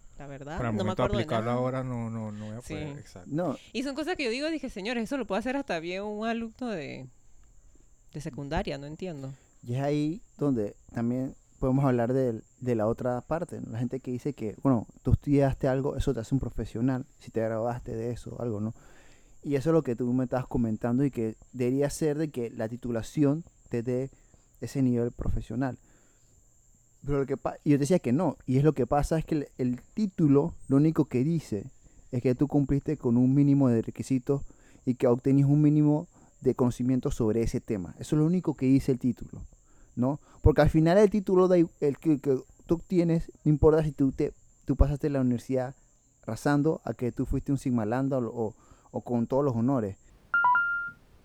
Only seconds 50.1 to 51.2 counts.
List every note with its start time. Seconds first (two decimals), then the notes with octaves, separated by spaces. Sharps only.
50.34 F6
50.44 B5
50.55 F6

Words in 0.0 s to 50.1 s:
la verdad Para el no me acuerdo de aplicarlo nada. ahora no, no, no voy a Sí. poder, exacto. No, Y son cosas que yo digo, dije, señores, eso lo puede hacer hasta bien un alumno de, de secundaria, no entiendo. y es ahí donde también podemos hablar del, de la otra parte, ¿no? la gente que dice que, bueno, tú estudiaste algo, eso te hace un profesional, si te graduaste de eso, algo, ¿no? Y eso es lo que tú me estabas comentando y que debería ser de que la titulación te dé ese nivel profesional. Pero lo que y yo decía que no, y es lo que pasa es que el, el título lo único que dice es que tú cumpliste con un mínimo de requisitos y que obtenías un mínimo de conocimiento sobre ese tema. Eso es lo único que dice el título, ¿no? Porque al final el título da el que tú tienes, no importa si tú, te, tú pasaste la universidad rasando a que tú fuiste un Sigma Lambda o, o- con todos los honores.